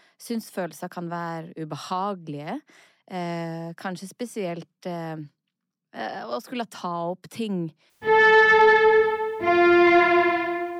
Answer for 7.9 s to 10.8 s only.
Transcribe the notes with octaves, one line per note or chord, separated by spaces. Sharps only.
A4
F4